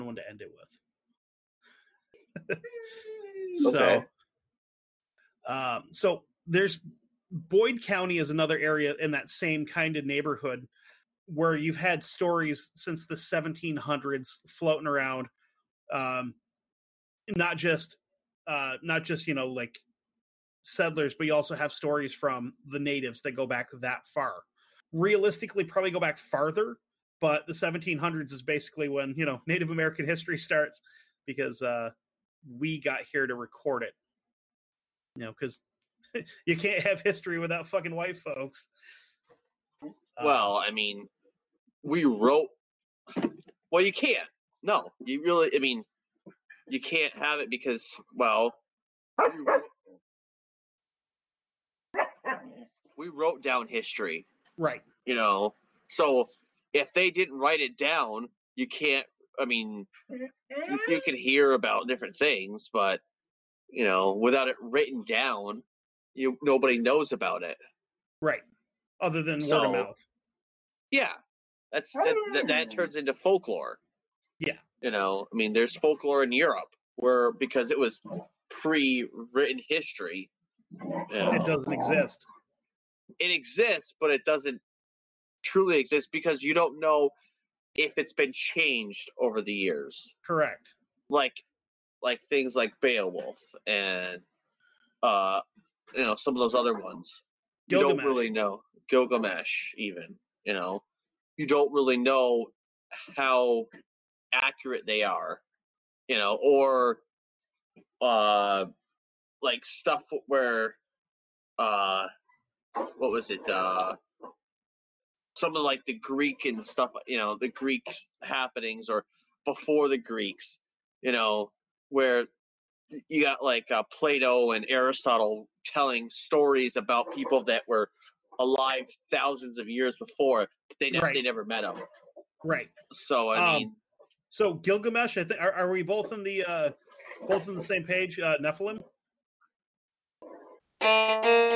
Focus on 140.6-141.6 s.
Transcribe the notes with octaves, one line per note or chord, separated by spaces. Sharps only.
A3
A#3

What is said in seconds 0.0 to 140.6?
one to end it with. so, Okay. um, so there's Boyd County is another area in that same kind of neighborhood where you've had stories since the 1700s floating around, um, not just uh, not just you know like settlers, but you also have stories from the natives that go back that far. Realistically, probably go back farther, but the 1700s is basically when you know Native American history starts because uh, we got here to record it. You know, because you can't have history without fucking white folks. Uh, well, I mean, we wrote. Well, you can't. No, you really. I mean, you can't have it because, well, we wrote, we wrote down history. right, you know so if they didn't write it down you can't i mean you, you can hear about different things but you know without it written down you nobody knows about it right. Other than word of mouth. yeah that's that, that, that turns into folklore Yeah. you know i mean there's folklore in europe where because it was pre-written history you know, It doesn't exist. it exists, but it doesn't truly exist because you don't know if it's been changed over the years. Correct. Like like things like Beowulf and uh you know, some of those other ones. You don't really know. Gilgamesh even, you know. You don't really know how accurate they are. You know, or uh like stuff where uh what was it uh something like the greek and stuff you know the greek happenings or before the greeks you know where you got like uh, plato and aristotle telling stories about people that were alive thousands of years before they, never Right. they never met them Right. so i Um, mean So Gilgamesh, I think, are, are we both in the uh, both on the same page? Uh, Nephilim.